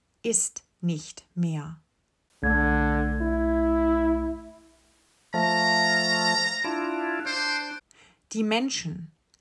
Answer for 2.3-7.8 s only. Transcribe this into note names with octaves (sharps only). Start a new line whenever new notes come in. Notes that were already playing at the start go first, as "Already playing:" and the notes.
B1 D3 A3 G#6
E4
F3 A3 A#5
D4 E4 F4
D4 C5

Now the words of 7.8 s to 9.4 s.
Die Menschen